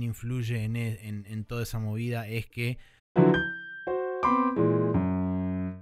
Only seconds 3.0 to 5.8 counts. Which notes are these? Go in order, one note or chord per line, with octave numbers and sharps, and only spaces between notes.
D3 F3 F#3 E4 F#4 B4
G6
F#4 C5
B3 C4 B5 C6 D6
A#2 E3 G#3
F#2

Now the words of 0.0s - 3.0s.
influye en, e- en- en toda esa movida es que